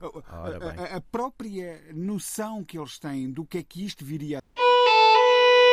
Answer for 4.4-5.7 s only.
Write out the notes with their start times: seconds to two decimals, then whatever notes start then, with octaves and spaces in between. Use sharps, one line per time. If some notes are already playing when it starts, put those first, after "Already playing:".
4.58 B4
4.87 A4
5.15 B4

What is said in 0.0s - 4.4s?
A, a, a, própria noção que eles têm do que é que isto viria